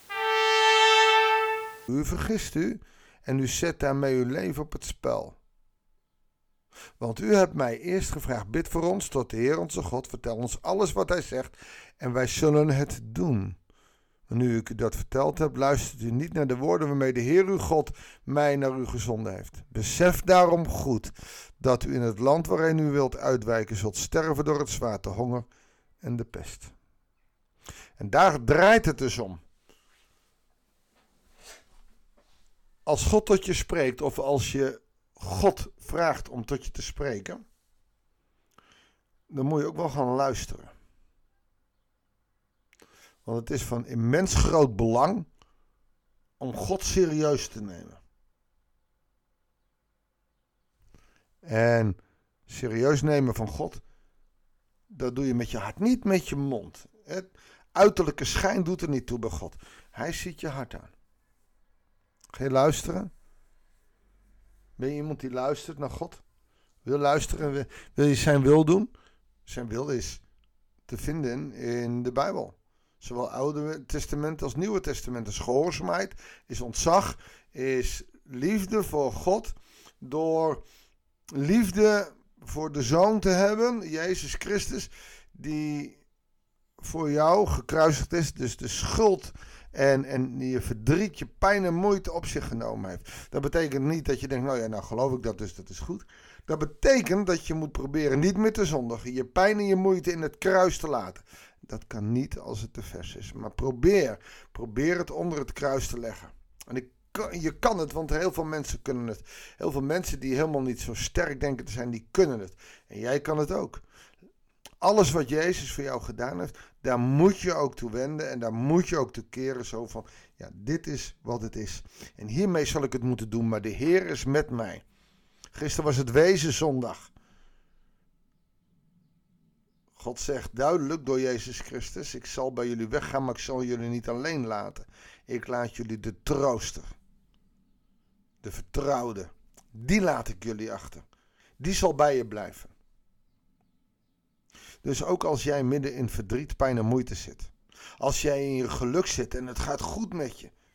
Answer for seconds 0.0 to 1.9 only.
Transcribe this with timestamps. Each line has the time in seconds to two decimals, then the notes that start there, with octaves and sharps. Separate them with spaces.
0.11 G4 A4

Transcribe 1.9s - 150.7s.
U vergist u en u zet daarmee uw leven op het spel. Want u hebt mij eerst gevraagd: bid voor ons tot de Heer onze God. Vertel ons alles wat hij zegt en wij zullen het doen. Nu ik u dat verteld heb, luistert u niet naar de woorden waarmee de Heer uw God mij naar u gezonden heeft. Besef daarom goed dat u in het land waarin u wilt uitwijken zult sterven door het zwaard, de honger en de pest. En daar draait het dus om. Als God tot je spreekt, of als je God vraagt om tot je te spreken, dan moet je ook wel gaan luisteren. Want het is van immens groot belang om God serieus te nemen. En serieus nemen van God, dat doe je met je hart, niet met je mond. Het uiterlijke schijn doet er niet toe bij God. Hij ziet je hart aan. Ga je luisteren? Ben je iemand die luistert naar God? Wil luisteren? Wil je zijn wil doen? Zijn wil is te vinden in de Bijbel. Zowel Oude Testament als Nieuwe Testament. is gehoorzaamheid, is ontzag, is liefde voor God. Door liefde voor de Zoon te hebben, Jezus Christus, die voor jou gekruisigd is. Dus de schuld en, en je verdriet, je pijn en moeite op zich genomen heeft. Dat betekent niet dat je denkt, nou ja, nou geloof ik dat, dus dat is goed. Dat betekent dat je moet proberen niet meer te zondigen. Je pijn en je moeite in het kruis te laten. Dat kan niet als het te vers is. Maar probeer, probeer het onder het kruis te leggen. En ik je kan het, want heel veel mensen kunnen het. Heel veel mensen die helemaal niet zo sterk denken te zijn, die kunnen het. En jij kan het ook. Alles wat Jezus voor jou gedaan heeft, daar moet je ook toe wenden en daar moet je ook toe keren. Zo van, ja, dit is wat het is. En hiermee zal ik het moeten doen, maar de Heer is met mij. Gisteren was het Wezenzondag. God zegt duidelijk door Jezus Christus: Ik zal bij jullie weggaan, maar ik zal jullie niet alleen laten. Ik laat jullie de trooster, de vertrouwde, die laat ik jullie achter. Die zal bij je blijven. Dus ook als jij midden in verdriet, pijn en moeite zit. Als jij in je geluk zit en het gaat goed met je.